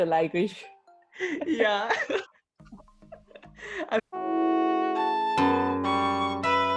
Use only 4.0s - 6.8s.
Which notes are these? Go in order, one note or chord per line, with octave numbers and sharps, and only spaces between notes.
A2 C#3 E3 F#4
A5
F#2 B3
G3 C#6
B4 E5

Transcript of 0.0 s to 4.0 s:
the luggage. yeah. I